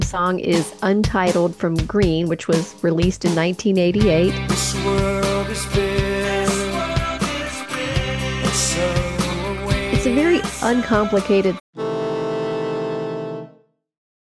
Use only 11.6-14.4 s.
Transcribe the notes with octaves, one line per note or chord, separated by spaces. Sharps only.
C3 D#3 E3 A3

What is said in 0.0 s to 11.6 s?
song is Untitled from Green, which was released in 1988. This world is big. It's. It's a very uncomplicated